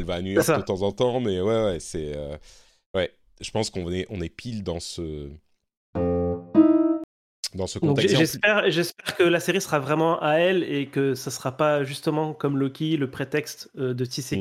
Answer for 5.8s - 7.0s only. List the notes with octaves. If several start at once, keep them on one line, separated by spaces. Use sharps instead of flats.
F2
D#4 E4